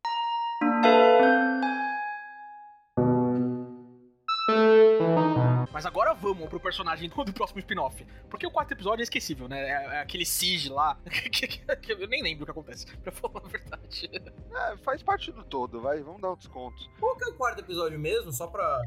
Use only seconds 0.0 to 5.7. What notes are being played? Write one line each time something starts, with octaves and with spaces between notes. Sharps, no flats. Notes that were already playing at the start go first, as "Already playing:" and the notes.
A#5
A#3 D4
A4 B4 E5 F5 A5
C4 G6
G#5
B2
E6
A3
E3
D#4
B2